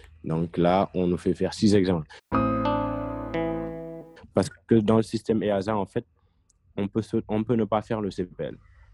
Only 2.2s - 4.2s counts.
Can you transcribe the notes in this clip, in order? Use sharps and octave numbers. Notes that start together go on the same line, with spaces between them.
A1 C4 D#6
D4
E3